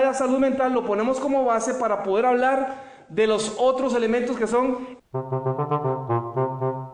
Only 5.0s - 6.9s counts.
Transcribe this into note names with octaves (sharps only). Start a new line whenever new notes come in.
C3
C3
C3
D3
D3
C3
A#2
C3
C3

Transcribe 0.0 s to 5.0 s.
la salud mental, lo ponemos como base para poder hablar de los otros elementos que son